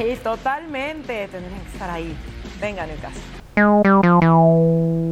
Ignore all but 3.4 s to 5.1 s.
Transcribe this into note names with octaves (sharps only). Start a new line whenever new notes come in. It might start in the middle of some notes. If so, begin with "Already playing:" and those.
G#3
G3
F3
E3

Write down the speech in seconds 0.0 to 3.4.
Y totalmente tendrían que estar ahí. Venga, Lucas.